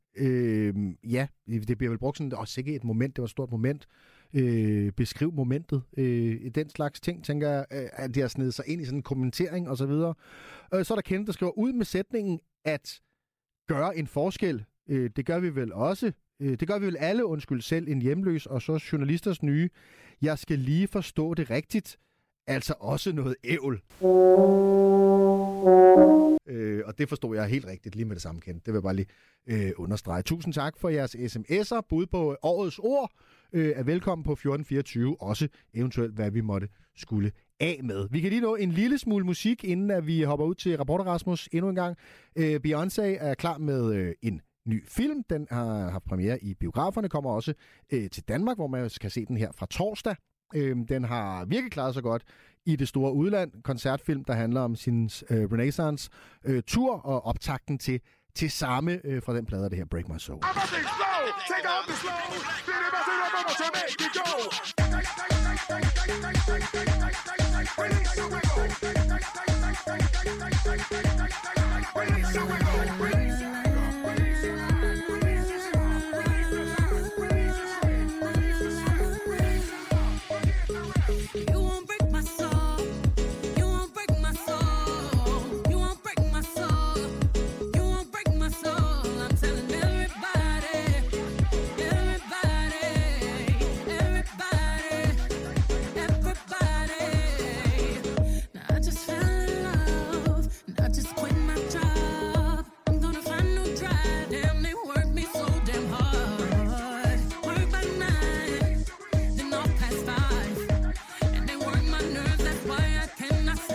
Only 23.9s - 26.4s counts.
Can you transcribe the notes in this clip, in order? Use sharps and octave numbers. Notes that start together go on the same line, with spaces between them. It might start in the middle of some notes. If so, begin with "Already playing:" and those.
F#3
G3
F#3
D#4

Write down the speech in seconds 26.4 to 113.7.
Øh, og det forstår jeg helt rigtigt lige med det samme kendt. Det vil jeg bare lige øh, understrege. Tusind tak for jeres sms'er. Bud på årets ord øh, er velkommen på 1424. Også eventuelt, hvad vi måtte skulle af med. Vi kan lige nå en lille smule musik, inden at vi hopper ud til Rapporter Rasmus endnu en gang. Øh, Beyoncé er klar med øh, en ny film. Den har haft premiere i biograferne, kommer også øh, til Danmark, hvor man kan se den her fra torsdag. Øh, den har virkelig klaret sig godt i det store udland. Koncertfilm, der handler om sin øh, Renaissance øh, tur og optakten til til samme øh, fra den plade, det her Break My Soul. Release Release